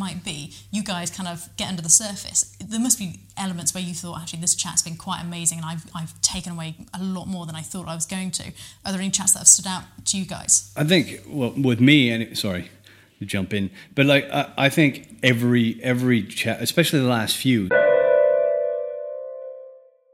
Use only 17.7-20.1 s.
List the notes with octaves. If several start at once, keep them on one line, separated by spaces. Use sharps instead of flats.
B4 C5 D5 E5